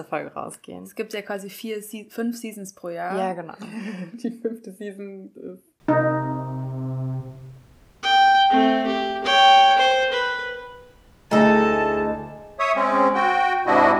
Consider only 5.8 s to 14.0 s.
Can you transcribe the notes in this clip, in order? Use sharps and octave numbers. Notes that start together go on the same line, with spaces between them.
C3 D#4
G5
A3 C4
G4
C#5 G5
C5
B4
D2 D#4 E4 G#4 A4 A5 A#5
C#5 E5 D#6
G#3 C4 C#4
F#4 G5
G#2 C3 D4 E4 F#4 D#5